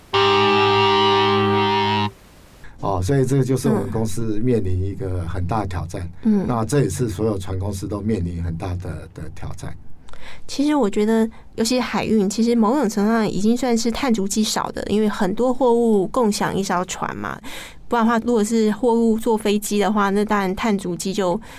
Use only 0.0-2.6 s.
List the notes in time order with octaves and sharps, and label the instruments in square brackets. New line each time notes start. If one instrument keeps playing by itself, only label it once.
[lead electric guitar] G#2 [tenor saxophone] G4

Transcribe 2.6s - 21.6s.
哦，所以这个就是我们公司面临一个很大的挑战，嗯，那这也是所有船公司都面临很大的的挑战。其实我觉得，尤其海运，其实某种程度上已经算是碳足迹少的，因为很多货物共享一艘船嘛。不然的话，如果是货物坐飞机的话，那当然碳足迹就